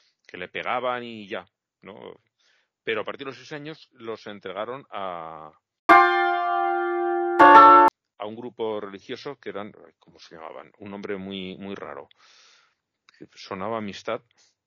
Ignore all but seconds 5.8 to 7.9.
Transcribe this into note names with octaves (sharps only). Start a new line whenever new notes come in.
F4 G5 C6 D6
D4 F4 C5 C#5
A4